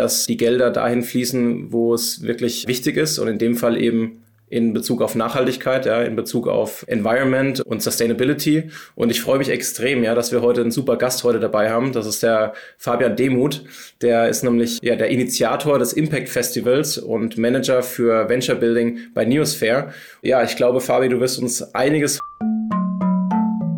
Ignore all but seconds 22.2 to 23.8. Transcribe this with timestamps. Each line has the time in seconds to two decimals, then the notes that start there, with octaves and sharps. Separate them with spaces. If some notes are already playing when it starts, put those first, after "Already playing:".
Already playing: D6
22.41 A3
22.71 F#3 C6
23.01 F#3 B5
23.31 A3 A5
23.61 E3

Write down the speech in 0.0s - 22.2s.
dass die Gelder dahin fließen, wo es wirklich wichtig ist und in dem Fall eben in Bezug auf Nachhaltigkeit, ja, in Bezug auf Environment und Sustainability. Und ich freue mich extrem, ja, dass wir heute einen super Gast heute dabei haben. Das ist der Fabian Demuth. Der ist nämlich ja der Initiator des Impact Festivals und Manager für Venture Building bei Neosphere. Ja, ich glaube, Fabi, du wirst uns einiges